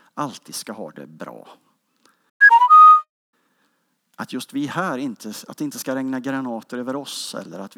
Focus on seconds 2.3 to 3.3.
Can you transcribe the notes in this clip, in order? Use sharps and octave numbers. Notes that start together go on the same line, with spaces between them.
G#6
A#5
B5
D#6